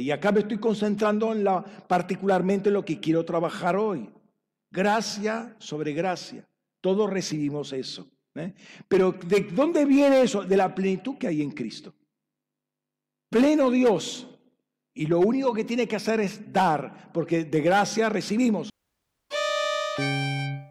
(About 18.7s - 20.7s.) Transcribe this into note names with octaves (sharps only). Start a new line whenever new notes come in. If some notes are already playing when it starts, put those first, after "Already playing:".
D5 D#5
C#3 G5 C#7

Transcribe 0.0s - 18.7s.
Y acá me estoy concentrando en la, particularmente en lo que quiero trabajar hoy. Gracia sobre gracia. Todos recibimos eso. ¿eh? Pero ¿de dónde viene eso? De la plenitud que hay en Cristo. Pleno Dios. Y lo único que tiene que hacer es dar, porque de gracia recibimos.